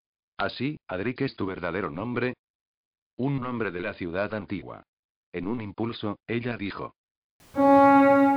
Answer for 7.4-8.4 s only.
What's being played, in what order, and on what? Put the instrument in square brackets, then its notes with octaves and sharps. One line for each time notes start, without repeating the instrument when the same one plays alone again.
[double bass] C#4